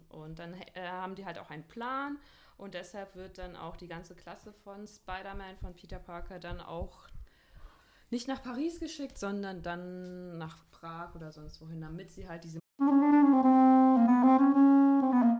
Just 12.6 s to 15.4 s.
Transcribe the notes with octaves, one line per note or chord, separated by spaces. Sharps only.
C#4
D4
C#4
D4
D4
C#4
C4
C4
A#3
B3
C4
C#4
C#4
C4
B3
A#3